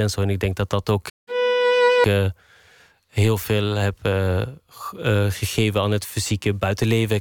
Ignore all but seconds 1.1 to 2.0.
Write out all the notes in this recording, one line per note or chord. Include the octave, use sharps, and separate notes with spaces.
B4